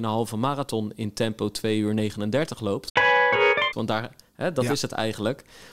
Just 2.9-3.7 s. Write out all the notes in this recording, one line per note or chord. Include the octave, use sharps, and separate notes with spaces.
B4 C#5 G#5 B5
G#4 A#4 B4 C#5
D5 C6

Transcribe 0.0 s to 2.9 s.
2,5 marathon in tempo 2 uur 39 loopt.